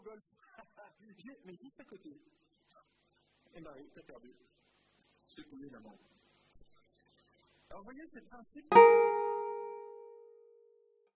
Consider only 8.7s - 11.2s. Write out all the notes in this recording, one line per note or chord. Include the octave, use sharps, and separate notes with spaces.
G#4 A#4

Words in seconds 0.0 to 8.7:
golf. mais juste à côté. Et Marie, t'as perdu. C'est la main. Alors vous voyez, ces principes